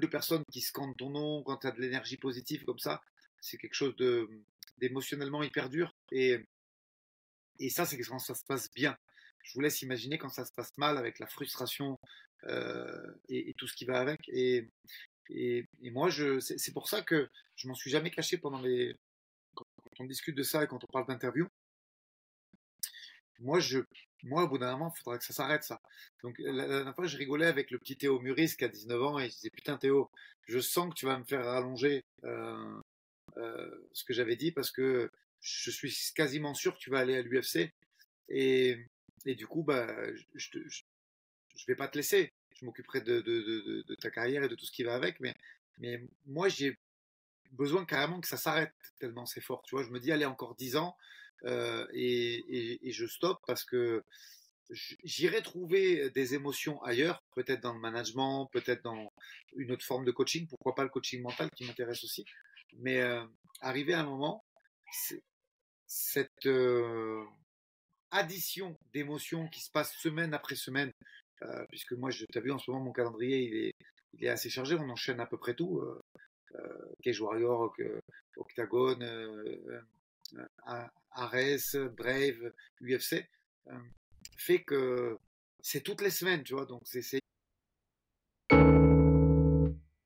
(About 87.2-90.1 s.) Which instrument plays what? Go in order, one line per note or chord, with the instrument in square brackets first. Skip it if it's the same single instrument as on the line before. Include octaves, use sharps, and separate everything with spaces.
[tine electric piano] D2 D#3 C#4 A4 B4 C#7